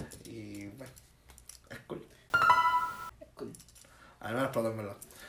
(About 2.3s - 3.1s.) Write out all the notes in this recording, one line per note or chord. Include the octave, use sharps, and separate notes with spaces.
F6
E6
B5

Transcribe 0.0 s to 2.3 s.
y pues, es cool.